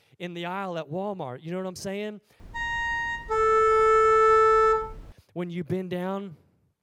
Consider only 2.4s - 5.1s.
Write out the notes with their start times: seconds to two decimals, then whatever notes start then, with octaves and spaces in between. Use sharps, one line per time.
2.54 A#5
3.30 A4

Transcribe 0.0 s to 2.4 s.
in the aisle at Walmart. You know what I'm saying?